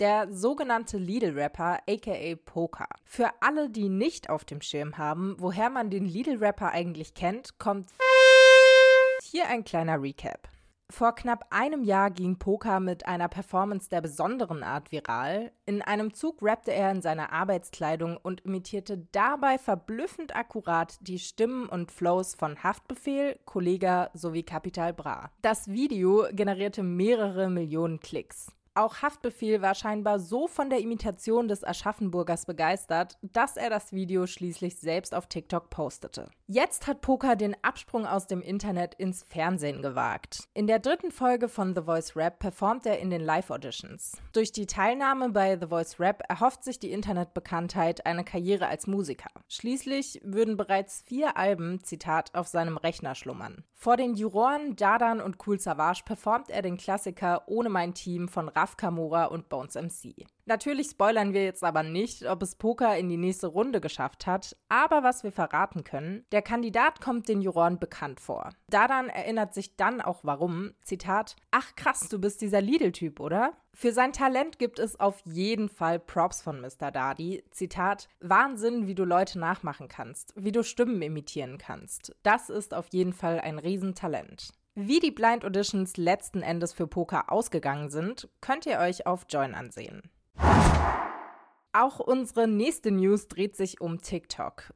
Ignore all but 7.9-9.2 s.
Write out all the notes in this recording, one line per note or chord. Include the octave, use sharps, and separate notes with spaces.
C5